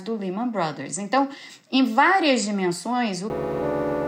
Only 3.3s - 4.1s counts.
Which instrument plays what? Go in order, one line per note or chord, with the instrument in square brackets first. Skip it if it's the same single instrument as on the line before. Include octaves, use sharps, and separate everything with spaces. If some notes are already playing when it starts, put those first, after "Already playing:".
Already playing: [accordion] D2 C#3 E3
[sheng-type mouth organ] D4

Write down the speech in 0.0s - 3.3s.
do Lehman Brothers. Então, em várias dimensões, o